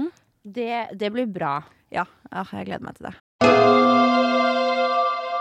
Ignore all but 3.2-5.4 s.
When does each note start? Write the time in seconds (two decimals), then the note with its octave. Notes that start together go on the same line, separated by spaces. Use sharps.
3.41 B3 G#4 C5 E5 F5 D6